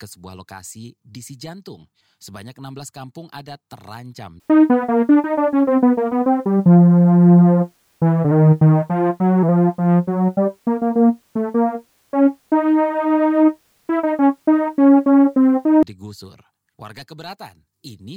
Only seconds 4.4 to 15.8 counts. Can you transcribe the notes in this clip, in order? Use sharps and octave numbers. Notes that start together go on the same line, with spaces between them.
D#4
B3
A#3
D4
D#4
D4
C#4
C4
B3
A#3
B3
C4
G3
F3
E3
D3
D#3
D#3
F3
F#3
E3
F3
F3
F#3
G3
A#3
A#3
A#3
A3
A#3
C#4
D#4
E4
D#4
C#4
D#4
C#4
C#4
C4
D#4